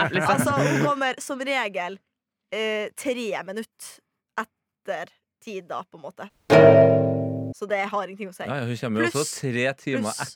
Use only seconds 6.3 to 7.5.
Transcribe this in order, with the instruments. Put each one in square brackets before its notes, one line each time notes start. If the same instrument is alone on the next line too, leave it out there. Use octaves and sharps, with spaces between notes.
[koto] A2 C3 D#3 G3 A#4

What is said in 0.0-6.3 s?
sant. Altså, hun kommer som regel eh, tre minutter etter tid, da, på en måte.